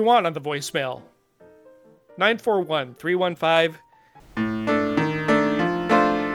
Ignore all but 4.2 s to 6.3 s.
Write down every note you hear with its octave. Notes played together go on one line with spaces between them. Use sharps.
A2
A3 D4
D#3
A3 D4
F3
A3 D4 F4 C5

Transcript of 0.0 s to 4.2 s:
want on the voicemail. 941 315